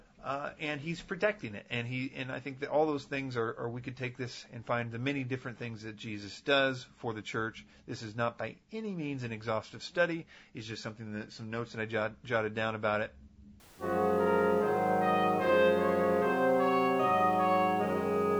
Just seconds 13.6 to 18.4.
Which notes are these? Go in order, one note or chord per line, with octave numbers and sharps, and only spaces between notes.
F#2 F3 G#3 F#4
A#4
G#2 D#3 F#3 C5
D#5
F#2 F3 G#3 C5
C#5
C3 F#3 C5
C#5
G#2 F#3 D#5
C#5
F#2 D#3 G#3 D#5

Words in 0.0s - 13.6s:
Uh, and he's protecting it. And he, and I think that all those things are, are, we could take this and find the many different things that Jesus does for the church. This is not by any means an exhaustive study. It's just something that, some notes that I jot, jotted down about it.